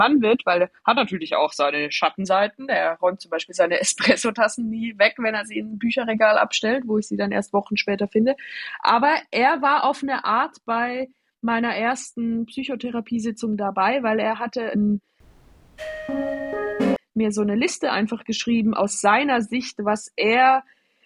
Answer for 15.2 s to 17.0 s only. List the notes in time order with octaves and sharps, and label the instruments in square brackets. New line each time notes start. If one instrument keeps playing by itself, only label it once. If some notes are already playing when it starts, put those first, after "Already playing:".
[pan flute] D#5
[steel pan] C#4
G#4
[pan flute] G3 [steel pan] A#3 C4 C#4